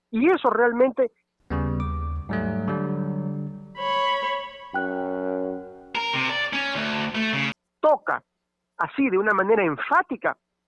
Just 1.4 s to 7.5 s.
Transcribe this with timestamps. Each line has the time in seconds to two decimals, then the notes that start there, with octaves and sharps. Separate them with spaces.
1.50 D#2 C#3 G3 B3
1.80 D6
2.29 G#2 F#3 G3 A3
2.68 D3 G3
3.78 C#5 B5
4.74 F#2 G5 F#6
5.95 A#4
6.13 C3
6.29 D5
6.53 C#4
6.75 D2
7.15 A3
7.33 C#3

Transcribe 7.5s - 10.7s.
toca así de una manera enfática